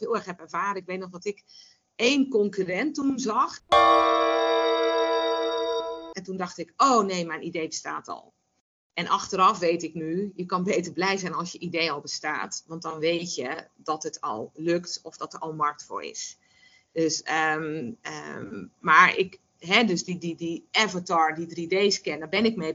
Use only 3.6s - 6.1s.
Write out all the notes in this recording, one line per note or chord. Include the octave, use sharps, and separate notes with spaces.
E4 A#4 D5 F5 G5 C#6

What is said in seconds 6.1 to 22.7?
En toen dacht ik, oh nee, mijn idee bestaat al. En achteraf weet ik nu, je kan beter blij zijn als je idee al bestaat. Want dan weet je dat het al lukt of dat er al markt voor is. Dus, um, um, maar ik, hè, dus die, die, die avatar, die 3D-scan, daar ben ik mee